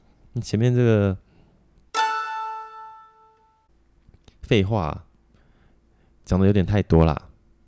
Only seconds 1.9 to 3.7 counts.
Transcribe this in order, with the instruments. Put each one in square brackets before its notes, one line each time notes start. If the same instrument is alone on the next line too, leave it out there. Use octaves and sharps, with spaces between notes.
[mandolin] A4 A5 F#6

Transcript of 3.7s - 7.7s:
废话讲的有点太多了，